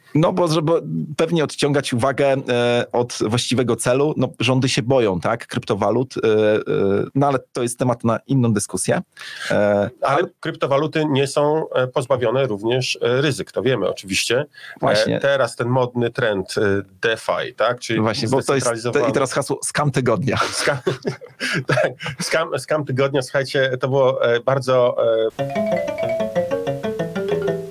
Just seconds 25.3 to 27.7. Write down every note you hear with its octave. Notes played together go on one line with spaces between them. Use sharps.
C#3
F5
G#3 E5
E5
F3 D5
D4 D#5
E5
A#2
E5
A3 C#5
F3 C5
C#4 A#4
C#3
A3 A4
E3
G3 G4
E2 G#4
G4
E3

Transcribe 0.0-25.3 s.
No bo żeby pewnie odciągać uwagę e, od właściwego celu, no rządy się boją, tak, kryptowalut, e, e, no ale to jest temat na inną dyskusję. E, Ale kryptowaluty nie są pozbawione również ryzyk, to wiemy oczywiście. Właśnie. Teraz ten modny trend DeFi, tak? Czyli Właśnie, bo to jest zdecentralizowany- i teraz hasło skam tygodnia. Skam, tak, skam, skam tygodnia, słuchajcie, to było bardzo,